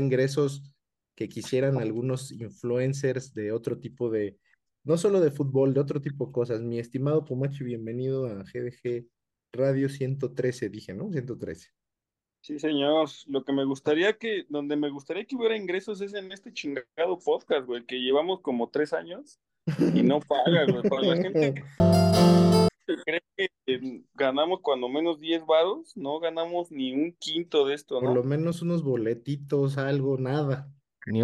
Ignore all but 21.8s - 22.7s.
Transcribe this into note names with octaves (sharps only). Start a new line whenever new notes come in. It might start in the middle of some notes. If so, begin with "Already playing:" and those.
Already playing: G2 F3 A3
F5
G2 F3 A3 F5
A4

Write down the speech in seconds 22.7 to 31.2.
que cree que ganamos cuando menos 10 varos, no ganamos ni un quinto de esto, ¿no? Por lo menos unos boletitos, algo, nada. Ni